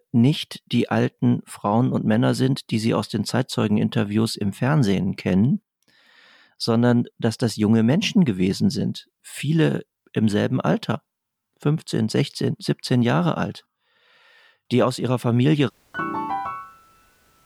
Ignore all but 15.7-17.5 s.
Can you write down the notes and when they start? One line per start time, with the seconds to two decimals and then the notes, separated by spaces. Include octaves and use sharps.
15.94 F#6
15.99 A2 E3 G3 D4 C#6 E6
16.14 A5 C#6
16.29 G5 B5
16.45 C#6 E6